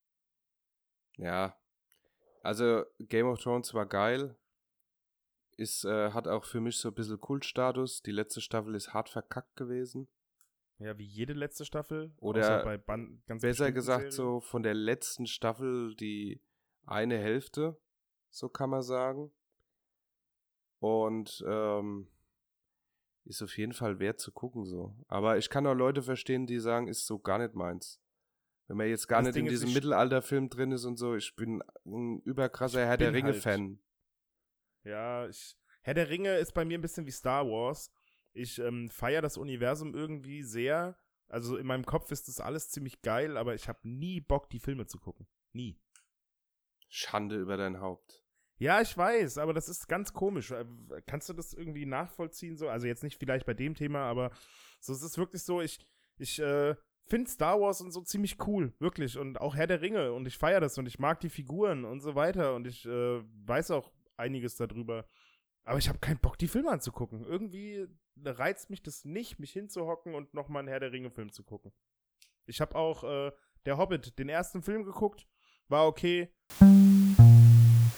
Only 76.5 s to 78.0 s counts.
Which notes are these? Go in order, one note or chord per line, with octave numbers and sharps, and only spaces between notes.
G3
A#2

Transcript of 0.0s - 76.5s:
Ja. Also Game of Thrones war geil. Ist, äh, hat auch für mich so ein bisschen Kultstatus. Die letzte Staffel ist hart verkackt gewesen. Ja, wie jede letzte Staffel. Oder bei Ban ganz Besser gesagt, Serien. so von der letzten Staffel die eine Hälfte, so kann man sagen. Und ähm, ist auf jeden Fall wert zu gucken so. Aber ich kann auch Leute verstehen, die sagen, ist so gar nicht meins. Wenn man jetzt gar Das nicht Ding in diesem Mittelalterfilm drin ist und so, ich bin ein überkrasser Herr der halt- Ringe-Fan. Ja, ich. Herr der Ringe ist bei mir ein bisschen wie Star Wars. Ich ähm, feiere das Universum irgendwie sehr. Also in meinem Kopf ist das alles ziemlich geil, aber ich habe nie Bock, die Filme zu gucken. Nie. Schande über dein Haupt. Ja, ich weiß, aber das ist ganz komisch. Äh, Kannst du das irgendwie nachvollziehen? So, also jetzt nicht vielleicht bei dem Thema, aber so es ist wirklich so. Ich ich äh, finde Star Wars und so ziemlich cool, wirklich und auch Herr der Ringe und ich feiere das und ich mag die Figuren und so weiter und ich äh, weiß auch einiges darüber. Aber ich habe keinen Bock, die Filme anzugucken. Irgendwie reizt mich das nicht, mich hinzuhocken und nochmal einen Herr der Ringe-Film zu gucken. Ich habe auch äh, Der Hobbit, den ersten Film geguckt, war okay,